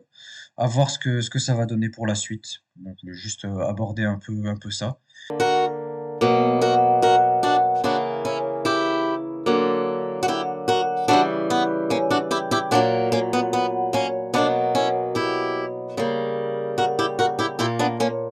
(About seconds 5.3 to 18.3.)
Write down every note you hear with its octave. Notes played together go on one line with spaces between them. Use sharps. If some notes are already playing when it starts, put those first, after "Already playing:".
Already playing: D3 A#3
F#4 A#4
B2 F#3 A#3
F#4 A#4
F#4 A#4
D4 F#4
C#3 E3 A#3 D4 F#4
C#4 E4
E4 G4
D3 F#3 A#3
F#4
E4 G4
F#4 A#4
C#3 E3 G3 D4 F#4
B3
A#3 C#4
D4 F#4
E4 G4
E4 G4
A#2 F#3 A#3 D4 F#4
A#3 C#4
B3
B3
A#3 C#4
B2 F#3 A#3 B3 D4
C#4 E4
E4 G4
C#3 G3 A#3
F#4 A#4
E4 G4
F#4 A#4
E4 G4
A#2 A#3 E4 G4
B3 D4
A#3 C#4